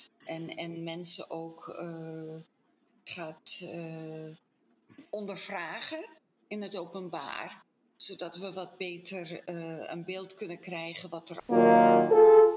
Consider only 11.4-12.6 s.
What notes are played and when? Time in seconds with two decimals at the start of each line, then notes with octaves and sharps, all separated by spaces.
11.50 A#2 D#3 F#3 A#3 F4
12.10 F4 G#4 A4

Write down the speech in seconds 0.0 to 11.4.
En, en mensen ook gaat ondervragen in het openbaar. Zodat we wat beter een beeld kunnen krijgen wat er